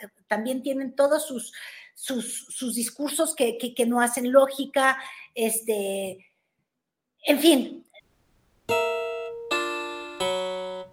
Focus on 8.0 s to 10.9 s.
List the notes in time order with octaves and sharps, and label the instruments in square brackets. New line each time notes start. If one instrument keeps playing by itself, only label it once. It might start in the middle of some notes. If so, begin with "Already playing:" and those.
[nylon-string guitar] A#4 [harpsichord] E5 F5
[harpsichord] D4 F4 A5
F#3 B5 C#6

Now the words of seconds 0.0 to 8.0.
también tienen todos sus, sus, discursos que, que, no hacen lógica, este, en fin,